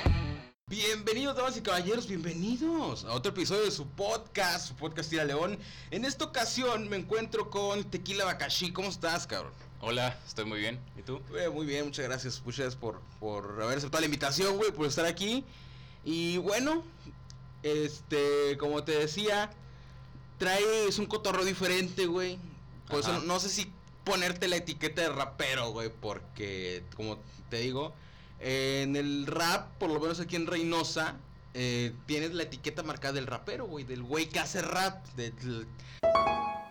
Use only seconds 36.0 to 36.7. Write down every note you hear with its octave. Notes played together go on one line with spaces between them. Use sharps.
E5
C#6
G#5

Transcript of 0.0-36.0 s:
Bienvenidos, damas y caballeros, bienvenidos a otro episodio de su podcast, su podcast Tira León. En esta ocasión me encuentro con Tequila Bakashi. ¿Cómo estás, cabrón? Hola, estoy muy bien. ¿Y tú? Eh, muy bien, muchas gracias, muchas por, por haber aceptado la invitación, güey, por estar aquí. Y bueno, este, como te decía, traes un cotorro diferente, güey. Por eso Ajá. no, no sé si ponerte la etiqueta de rapero, güey, porque, como te digo, en el rap, por lo menos aquí en Reynosa, eh, tienes la etiqueta marcada del rapero, güey, del güey que hace rap, de, de-